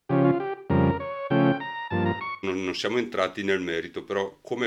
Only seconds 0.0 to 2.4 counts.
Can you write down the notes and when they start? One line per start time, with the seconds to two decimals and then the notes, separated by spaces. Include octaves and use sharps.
0.09 C#3 F3 C#4 G4
0.25 F4
0.40 G4
0.70 F2 C#3 G3 A#4
1.00 C#5
1.30 C#3 F3 A3 C#4 G5
1.60 A#5
1.90 G2 F3 A#3 A5
2.06 A#5
2.21 C#6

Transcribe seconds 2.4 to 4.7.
non, non, siamo entrati nel merito, però come